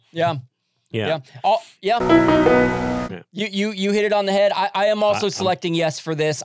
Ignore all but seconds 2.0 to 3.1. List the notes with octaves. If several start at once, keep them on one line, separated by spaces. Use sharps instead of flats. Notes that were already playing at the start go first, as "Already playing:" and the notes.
Already playing: B1 B2 F#3
E4
D#4
B3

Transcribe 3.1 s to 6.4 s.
Yeah. You you you hit it on the head. I, I am also I- I'm- selecting yes for this.